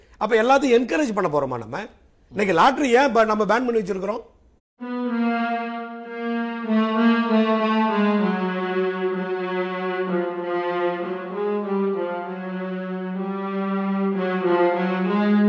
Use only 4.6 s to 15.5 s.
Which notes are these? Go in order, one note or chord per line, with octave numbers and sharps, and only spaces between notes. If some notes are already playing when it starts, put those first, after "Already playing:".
B3
A#3
A#3
A3
A#3
A3
A3
G#3
F#3
F#3
F3
F3
F#3
G#3
G3
F3
F#3
G3
F#3
F3
F#3
G#3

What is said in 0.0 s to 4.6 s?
அப்ப எல்லாத்தையும் என்கரேஜ் பண்ண போறோமா நம்ம? இன்னைக்கு லாட்டரி ஏன் இப்ப நம்ம பேன் பண்ணி வச்சிருக்கிறோம்?